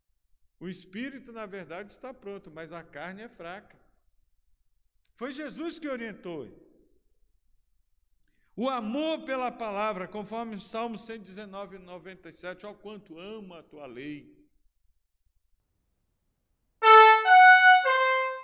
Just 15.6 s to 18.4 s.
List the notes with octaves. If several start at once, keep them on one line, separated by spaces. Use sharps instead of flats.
A4
F#5
C5